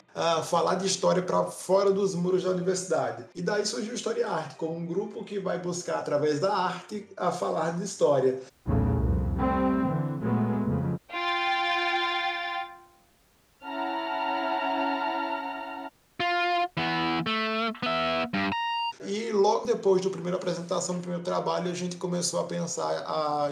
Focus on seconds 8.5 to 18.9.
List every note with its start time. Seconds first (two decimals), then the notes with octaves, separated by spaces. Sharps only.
8.66 B1 E2 A#2 C#3 E3 A3
8.98 C2 F2
9.35 G3 A3 C4
9.86 D3 E3
10.21 A#2 F#3 G#3 A3 B3
10.66 F2 C#3
11.12 F4 G5 A6
13.65 C#4 E4 F#5 A5 A#5 F6
16.20 F4
16.77 E3 B3
17.27 A3
17.83 B3 E5
18.34 G2
18.52 A#5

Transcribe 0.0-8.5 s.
uh, falar de história para fora dos muros da universidade. E daí surgiu História e Arte, como um grupo que vai buscar, através da arte, a falar de história.